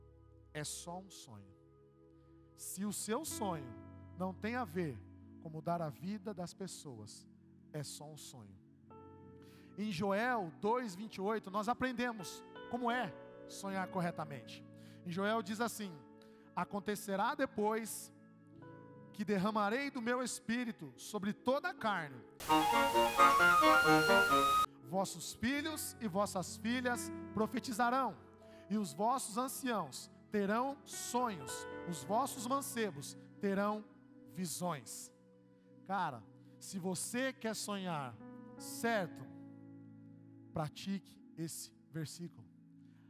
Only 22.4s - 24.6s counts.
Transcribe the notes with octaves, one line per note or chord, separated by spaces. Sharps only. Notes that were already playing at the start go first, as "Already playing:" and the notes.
D#3 A#5
G#5
A#3 C#4 A#5
A#2 A#5
G#5
F3 A#3 C#4 D#6
C#6
F3 F6
D#6
C4 D#4 C#6
F6
D#3
G3 A#3
C#3 D#6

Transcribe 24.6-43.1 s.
Vossos filhos e vossas filhas profetizarão, e os vossos anciãos terão sonhos, os vossos mancebos terão visões. Cara, se você quer sonhar certo, pratique esse versículo.